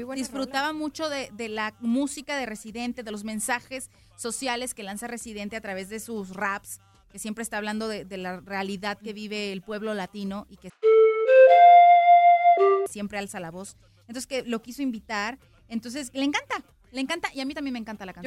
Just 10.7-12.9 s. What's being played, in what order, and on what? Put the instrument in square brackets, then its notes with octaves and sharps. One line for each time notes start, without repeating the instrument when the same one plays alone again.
[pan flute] A4
C5
F5
G4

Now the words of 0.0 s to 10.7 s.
disfrutaba mucho de, de la música de Residente, de los mensajes sociales que lanza Residente a través de sus raps, que siempre está hablando de, de la realidad que vive el pueblo latino y que